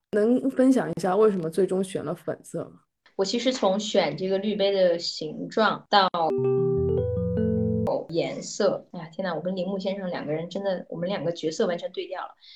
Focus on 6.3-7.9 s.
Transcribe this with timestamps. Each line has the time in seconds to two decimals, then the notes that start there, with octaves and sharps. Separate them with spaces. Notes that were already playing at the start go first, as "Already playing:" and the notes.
Already playing: B3 G4
6.38 C3
6.44 G4
6.58 E3
6.77 F2
6.89 A4
6.97 A2 B4
7.17 F3
7.37 A3 A4
7.57 A2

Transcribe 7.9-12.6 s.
颜色，哎呀天哪，我跟铃木先生两个人真的，我们两个角色完全对调了。